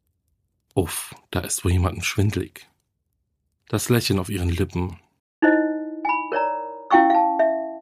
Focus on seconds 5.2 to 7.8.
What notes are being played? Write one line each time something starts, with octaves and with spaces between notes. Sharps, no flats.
D#4 E4 C5 D#5
G#5 B5
A#4 C#5 D5 A#5
C#4 E4 F5 G5 C#6 E6
F5 A5
E5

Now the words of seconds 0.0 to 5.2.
Uff, da ist wohl jemandem schwindlig. Das Lächeln auf ihren Lippen